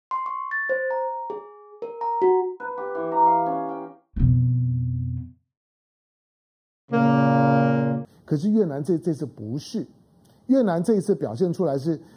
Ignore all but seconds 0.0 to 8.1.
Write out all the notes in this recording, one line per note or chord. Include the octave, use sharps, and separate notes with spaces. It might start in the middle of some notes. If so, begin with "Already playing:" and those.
C6
C#6
A6
C5
A#5
G#4
A#4
A#5
F#4
B4
G4
E3
A#5
F5
C#4
G5
F2 B2
A#2 C#3 A#3